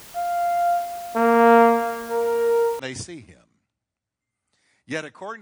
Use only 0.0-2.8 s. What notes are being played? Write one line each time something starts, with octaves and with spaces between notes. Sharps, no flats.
F5
A#3
A#4